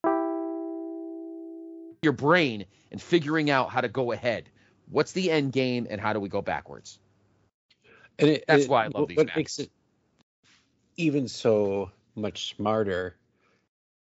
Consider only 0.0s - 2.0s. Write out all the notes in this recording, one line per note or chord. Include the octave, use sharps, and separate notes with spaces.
E4 G4